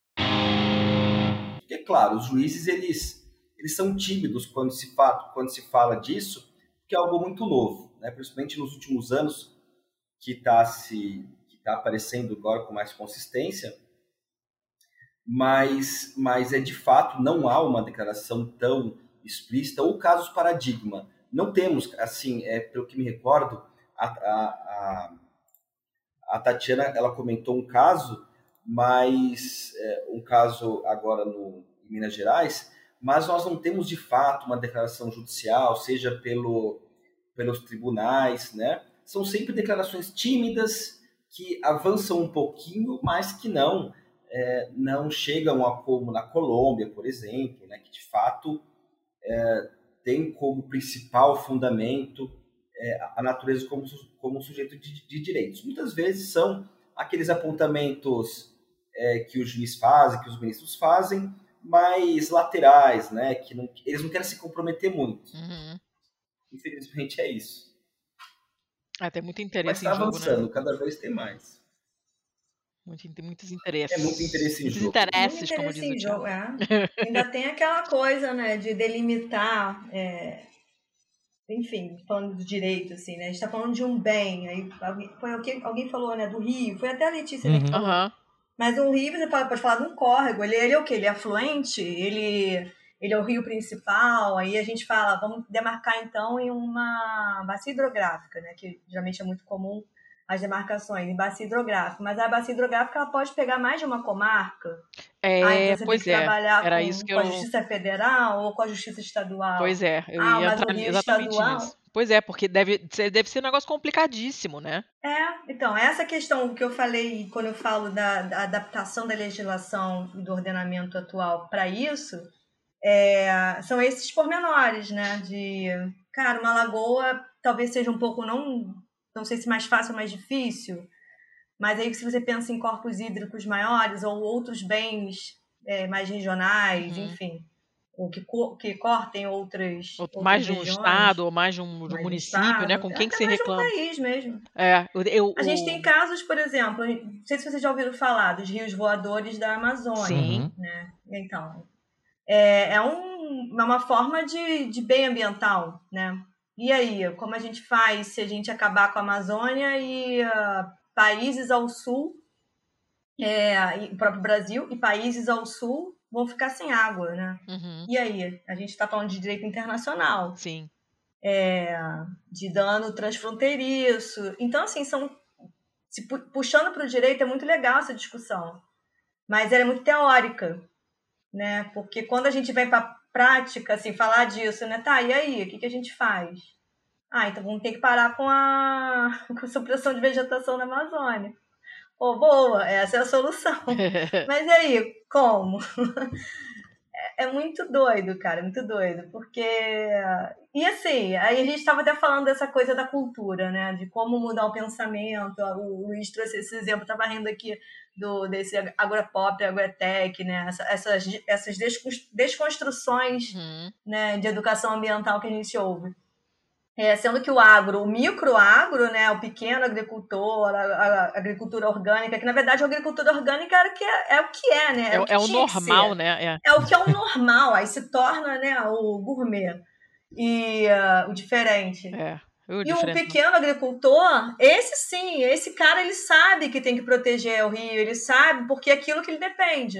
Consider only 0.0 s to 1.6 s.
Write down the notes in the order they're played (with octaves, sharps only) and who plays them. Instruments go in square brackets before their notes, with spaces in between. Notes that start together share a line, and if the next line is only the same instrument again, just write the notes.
[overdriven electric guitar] G#2 C3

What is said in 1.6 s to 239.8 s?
Porque, claro, os juízes eles, eles são tímidos quando se, fala, quando se fala disso, que é algo muito novo, né? principalmente nos últimos anos que está se que tá aparecendo agora com mais consistência mas, mas é de fato não há uma declaração tão explícita ou casos paradigma. Não temos, assim, é, pelo que me recordo, a, a, a, a Tatiana ela comentou um caso, mas é, um caso agora no em Minas Gerais, mas nós não temos de fato uma declaração judicial, seja pelo, pelos tribunais, né? São sempre declarações tímidas que avançam um pouquinho, mas que não é, não chegam a como na Colômbia, por exemplo, né, que de fato é, tem como principal fundamento é, a natureza como, como sujeito de, de, direitos. Muitas vezes são aqueles apontamentos é, que o juiz faz, que os ministros fazem, mais laterais, né, que não, eles não querem se comprometer muito. Uhum. Infelizmente é isso. É, tem muito interesse Mas está avançando, né? cada vez tem mais. Muito, tem muitos interesses. É muito interesse em muitos jogo. interesses, muito como diz em o jogo, é. Ainda tem aquela coisa, né, de delimitar, é, enfim, falando do direito, assim, né, a gente tá falando de um bem, aí foi alguém, alguém falou, né, do rio, foi até a Letícia uhum. que falou. Uhum. Mas um rio, você pode, pode falar de um córrego, ele, ele é o quê? Ele é afluente? Ele, ele é o rio principal? Aí a gente fala, vamos demarcar então em uma bacia hidrográfica, né, que geralmente é muito comum as demarcações em bacia hidrográfica, mas a bacia hidrográfica ela pode pegar mais de uma comarca. É, ah, então você pois tem que é. trabalhar Era com, isso que com eu... a justiça federal ou com a justiça estadual. Pois é, eu ah, ia entrar exatamente estadual... nisso. Pois é, porque deve, deve ser um negócio complicadíssimo, né? É, então, essa questão que eu falei quando eu falo da, da adaptação da legislação e do ordenamento atual para isso, é, são esses pormenores, né? De, cara, uma lagoa talvez seja um pouco, não, não sei se mais fácil ou mais difícil, mas aí, se você pensa em corpos hídricos maiores ou outros bens é, mais regionais, uhum. enfim, ou que, que cortem outras. Ou mais de um regiões, estado, ou mais de um, município, estado, né? Com quem que se reclama? Mais um país mesmo. É, eu, a gente tem casos, por exemplo, não sei se vocês já ouviram falar dos rios voadores da Amazônia. Sim. Né? Então, é, é, um, é uma forma de, de bem ambiental, né? E aí, como a gente faz se a gente acabar com a Amazônia e uh, países ao sul, é, o próprio Brasil, e países ao sul vão ficar sem água, né? Uhum. E aí? A gente está falando de direito internacional. Sim. É, de dano transfronteiriço. Então, assim, são. Se puxando para o direito é muito legal essa discussão. Mas ela é muito teórica, né? Porque quando a gente vem para prática, assim, falar disso, né? Tá, e aí? O que, que a gente faz? Ah, então vamos ter que parar com a, com a supressão de vegetação na Amazônia. Pô, boa, essa é a solução. Mas e aí, como? É, muito doido, cara, muito doido, porque... E assim, aí a gente estava até falando dessa coisa da cultura, né, de como mudar o pensamento, o Luiz trouxe esse exemplo, estava rindo aqui do, desse agropop, agrotech, né, essas, essas desconstruções uhum. né, de educação ambiental que a gente ouve. É, sendo que o agro, o microagro, né, o pequeno agricultor, a, a, agricultura orgânica, que na verdade a agricultura orgânica era que é, é o que é, né? É, é o, é o normal, né? É. é. o que é o normal, aí se torna né, o gourmet e uh, o diferente. É. O e o pequeno agricultor, esse sim, esse cara ele sabe que tem que proteger o rio, ele sabe porque é aquilo que ele depende.